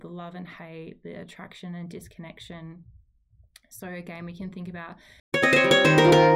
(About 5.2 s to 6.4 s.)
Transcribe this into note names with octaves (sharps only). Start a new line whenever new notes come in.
C#5
C4 D#5
C5 C#5
G3
C#5
D#3 C5
A#4
F4
A#4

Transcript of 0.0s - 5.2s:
the love and hate, the attraction and disconnection. So again, we can think about